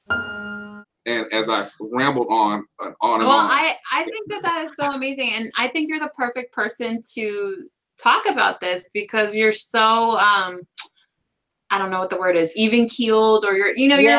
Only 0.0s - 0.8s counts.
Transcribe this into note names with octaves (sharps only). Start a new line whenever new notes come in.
G#3 F6